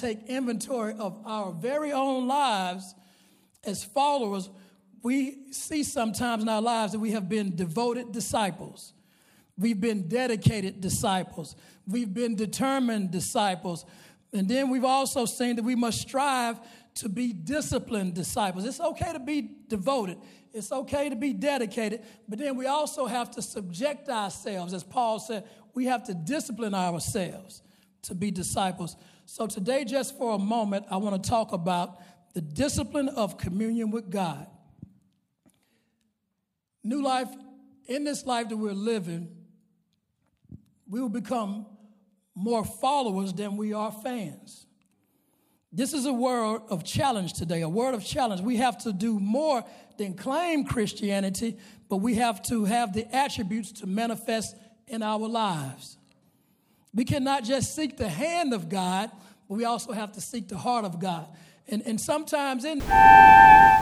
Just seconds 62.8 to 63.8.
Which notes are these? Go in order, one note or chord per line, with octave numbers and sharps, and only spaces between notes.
G5 A5